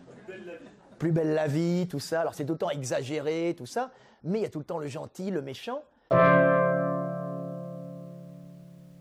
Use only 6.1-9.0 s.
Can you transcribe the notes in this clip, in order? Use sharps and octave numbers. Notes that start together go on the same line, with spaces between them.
C#3 F3 C5 D5 E5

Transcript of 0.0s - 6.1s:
Plus belle la vie, tout ça. Alors c'est tout le temps exagéré, tout ça, mais il y a tout le temps le gentil, le méchant.